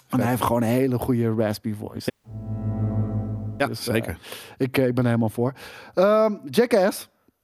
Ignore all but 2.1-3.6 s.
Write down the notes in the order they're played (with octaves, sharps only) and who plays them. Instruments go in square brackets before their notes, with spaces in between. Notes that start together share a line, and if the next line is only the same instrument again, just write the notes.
[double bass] G#1 A2